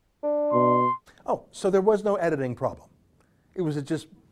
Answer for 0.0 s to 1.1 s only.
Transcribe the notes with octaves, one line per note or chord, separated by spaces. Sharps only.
D4
B2 C6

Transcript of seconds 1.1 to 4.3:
Oh, so there was no editing problem. It was just